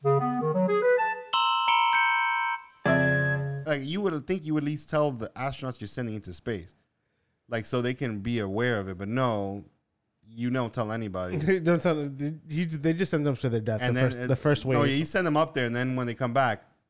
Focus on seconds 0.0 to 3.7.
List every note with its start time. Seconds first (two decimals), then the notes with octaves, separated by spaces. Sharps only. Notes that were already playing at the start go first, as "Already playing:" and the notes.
0.04 C#3
0.19 B3
0.40 D#3
0.53 F#3
0.67 G#4
0.82 B4
0.97 A5
1.33 A#5 C6 E6 E7 F#7 G7
1.68 A#5 B5 C#7 D7 G7
1.93 G6 C#7
2.86 F2 C#3 C4 D5 E5 G#6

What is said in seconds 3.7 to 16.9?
Like you would think you would at least tell the astronauts you're sending into space, like so they can be aware of it. But no, you don't tell anybody. They don't tell them- you- they just send them to their death. and the then first the first wave. No, yeah, you send them up there, and then when they come back,